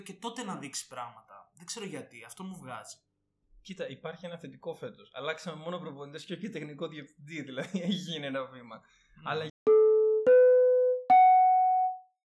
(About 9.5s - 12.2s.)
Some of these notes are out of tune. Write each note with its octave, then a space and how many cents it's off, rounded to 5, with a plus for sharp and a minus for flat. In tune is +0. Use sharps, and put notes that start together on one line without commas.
A4 -20
B4 +30
F#5 +5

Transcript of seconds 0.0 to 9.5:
και τότε να δείξει πράγματα. Δεν ξέρω γιατί, αυτό μου βγάζει. Κοίτα, υπάρχει ένα θετικό φέτος. Αλλάξαμε μόνο προπονητές και όχι τεχνικό διευθυντή, δηλαδή έχει γίνει ένα βήμα. Αλλά οκ.